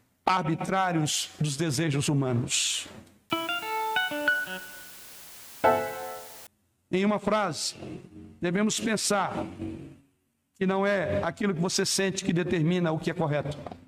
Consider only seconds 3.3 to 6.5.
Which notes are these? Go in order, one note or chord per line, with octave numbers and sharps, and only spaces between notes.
E4
F5
A4
F#5
D4
F#6
F#3
A4 C5 E5 F#5 G#5 A5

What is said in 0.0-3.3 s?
arbitrários dos desejos humanos.